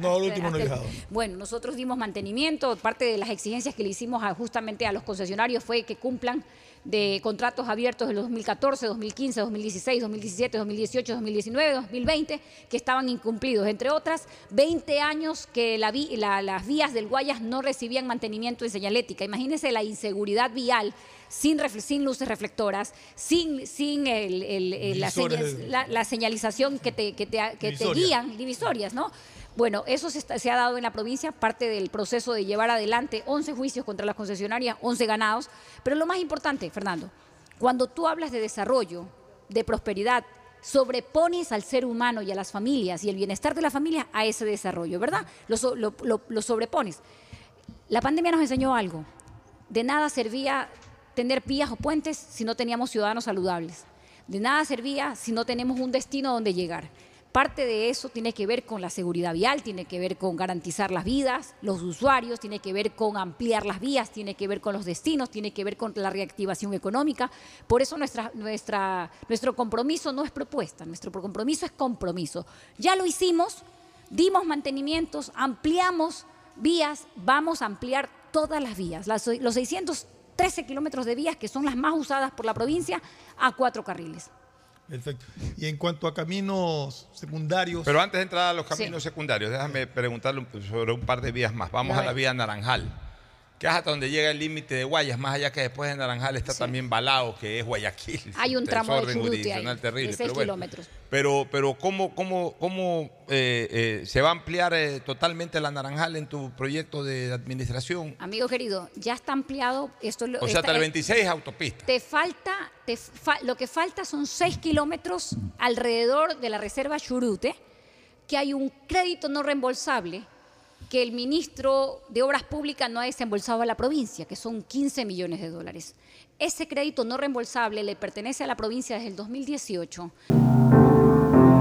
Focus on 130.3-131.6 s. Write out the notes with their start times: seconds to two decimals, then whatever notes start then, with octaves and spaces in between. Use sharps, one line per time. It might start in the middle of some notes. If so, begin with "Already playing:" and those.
Already playing: C2 C3 D#3 A#3
130.71 D#2 D3 A3 C4
131.33 C3 F3 C4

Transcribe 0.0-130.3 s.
No, el hasta- último no he el- viajado. Bueno, nosotros dimos mantenimiento. Parte de las exigencias que le hicimos a- justamente a los concesionarios fue que cumplan de contratos abiertos de los 2014, 2015, 2016, 2017, 2018, 2019, 2020, que estaban incumplidos. Entre otras, 20 años que la la- las vías del Guayas no recibían mantenimiento en señalética. Imagínense la inseguridad vial sin, luces reflectoras, sin, sin el- el- el- la, señal- señalización que te, que te, que te Divisorias. guían, divisorias, ¿no? Bueno, eso se, ha dado en la provincia, parte del proceso de llevar adelante 11 juicios contra las concesionarias, 11 ganados. Pero lo más importante, Fernando, cuando tú hablas de desarrollo, de prosperidad, sobrepones al ser humano y a las familias y el bienestar de la familia a ese desarrollo, ¿verdad? Lo- lo sobrepones. La pandemia nos enseñó algo. De nada servía tener vías o puentes si no teníamos ciudadanos saludables. De nada servía si no tenemos un destino donde llegar. Parte de eso tiene que ver con la seguridad vial, tiene que ver con garantizar las vidas, los usuarios, tiene que ver con ampliar las vías, tiene que ver con los destinos, tiene que ver con la reactivación económica. Por eso nuestra, nuestro compromiso no es propuesta, nuestro compromiso es compromiso. Ya lo hicimos, dimos mantenimientos, ampliamos vías, vamos a ampliar todas las vías, las- los 613 kilómetros de vías que son las más usadas por la provincia a cuatro carriles. Perfecto. Y en cuanto a caminos secundarios. Pero antes de entrar a los caminos secundarios, déjame preguntarle un- sobre un par de vías más. Vamos A a la vía Naranjal, que es hasta donde llega el límite de Guayas, más allá que después de Naranjal está también Balao, que es Guayaquil. Hay un tramo de Churute ahí, terrible. de 6 pero bueno. kilómetros. Pero, pero ¿cómo, cómo, cómo eh, eh, se va a ampliar eh, totalmente la Naranjal en tu proyecto de administración? Amigo querido, ya está ampliado. Esto O sea, hasta el 26 es autopista. Te falta, te fa- lo que falta son 6 kilómetros alrededor de la reserva Churute, que hay un crédito no reembolsable que el ministro de Obras Públicas no ha desembolsado a la provincia, que son 15 millones de dólares. Ese crédito no reembolsable le pertenece a la provincia desde el 2018